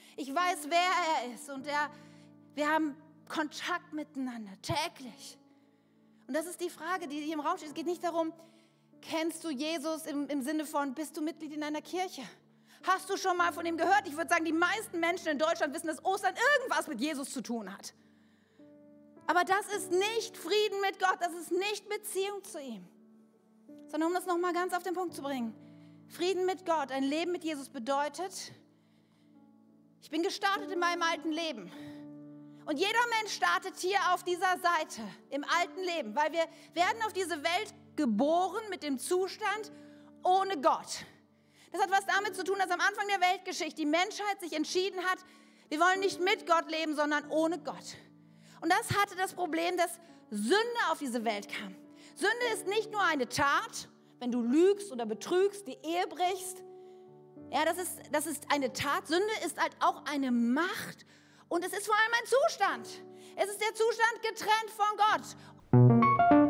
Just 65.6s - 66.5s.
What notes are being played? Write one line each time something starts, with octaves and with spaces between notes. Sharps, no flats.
B2
A#3
C#6
F5
D4